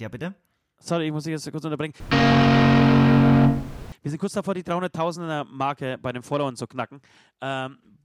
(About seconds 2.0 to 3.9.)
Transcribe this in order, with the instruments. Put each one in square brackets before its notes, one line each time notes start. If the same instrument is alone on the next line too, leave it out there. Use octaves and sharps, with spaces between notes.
[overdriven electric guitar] C#3 A#3